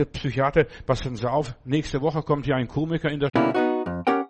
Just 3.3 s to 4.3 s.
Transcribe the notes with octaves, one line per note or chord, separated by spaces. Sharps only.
B2 D3 G3 A#3 C#4 E4
B3 D#4 F#4
F2
C#4 G4 A#4 F#5 G5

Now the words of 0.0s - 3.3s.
Psychiater, passen Sie auf, nächste Woche kommt hier ein Komiker in der